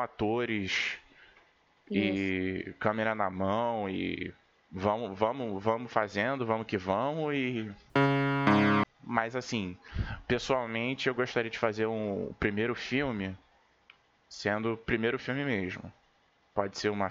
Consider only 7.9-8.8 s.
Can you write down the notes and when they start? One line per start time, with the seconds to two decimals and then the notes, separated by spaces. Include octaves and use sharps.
7.96 C#3
8.47 G#2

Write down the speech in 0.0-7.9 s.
atores e câmera na mão e vamos, vamos, vamos fazendo, vamos que vamos e